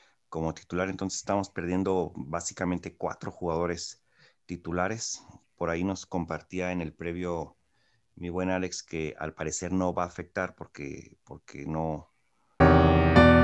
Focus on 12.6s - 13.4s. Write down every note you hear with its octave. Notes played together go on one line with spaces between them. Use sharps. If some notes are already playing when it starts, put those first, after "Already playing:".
Already playing: E2 C3 D#3 C#5
E2 B2 D5